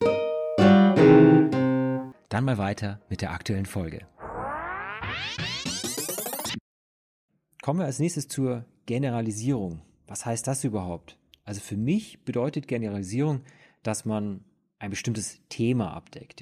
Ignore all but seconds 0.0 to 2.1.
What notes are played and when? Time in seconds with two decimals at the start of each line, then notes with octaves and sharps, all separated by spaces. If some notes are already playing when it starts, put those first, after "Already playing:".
0.01 A#4 D#5
0.58 F#3 G3 F4 F#4 D5
0.96 C3 D#3 E3 G4 G#4
1.52 C3